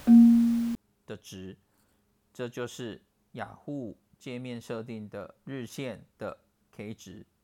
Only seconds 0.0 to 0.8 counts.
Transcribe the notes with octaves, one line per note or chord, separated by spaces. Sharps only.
A#3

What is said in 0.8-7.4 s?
的值，这就是雅虎界面设定的日线的 K 值，